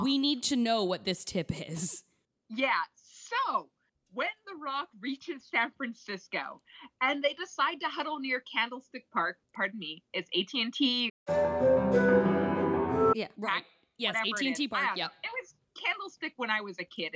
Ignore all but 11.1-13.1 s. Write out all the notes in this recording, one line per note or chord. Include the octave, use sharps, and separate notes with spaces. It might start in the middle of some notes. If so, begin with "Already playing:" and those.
E2 D5
E2
C3 C5
G3
E4 B4
F#2
E3
B3
B3 G4
E2
C3 A4